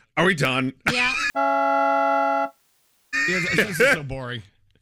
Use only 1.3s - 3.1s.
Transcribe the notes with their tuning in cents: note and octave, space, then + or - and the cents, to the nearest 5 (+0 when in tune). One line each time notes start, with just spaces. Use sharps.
C#4 +0 E5 +30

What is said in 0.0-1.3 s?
"Are we done?" Yeah.